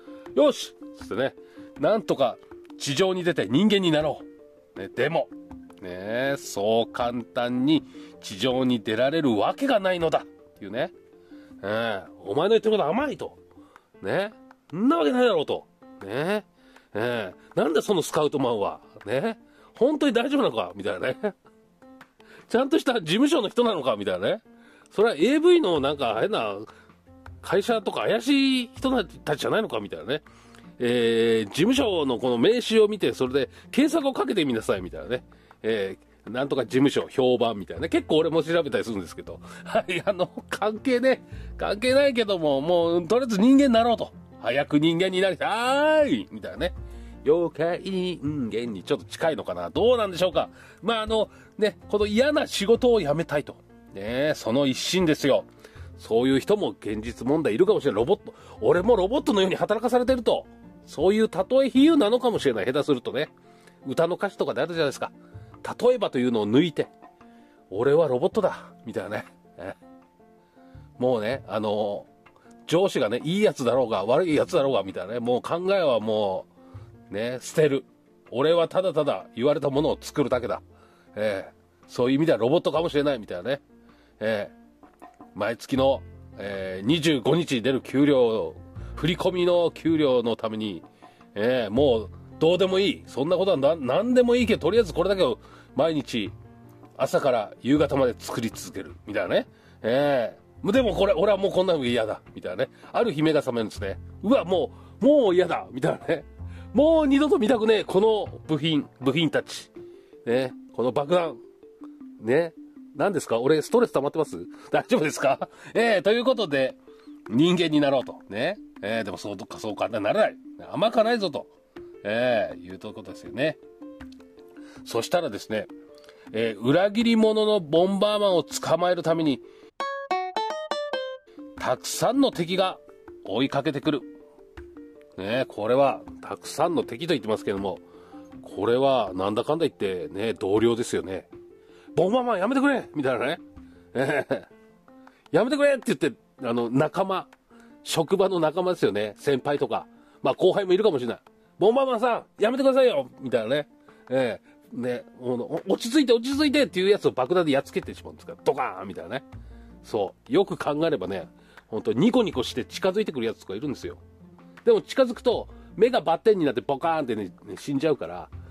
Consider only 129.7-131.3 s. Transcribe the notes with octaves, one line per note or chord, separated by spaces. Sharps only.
C#5
F#4
A4
D#5
D5
C5